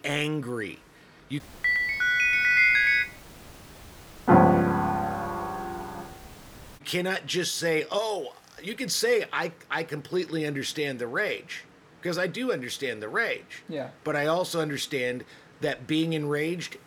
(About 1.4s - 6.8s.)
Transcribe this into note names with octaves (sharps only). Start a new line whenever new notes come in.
B6
B6
C#7
F#6
D#7
C#7
B6
C7
G#6
C#7
C#2 G2 F3 B3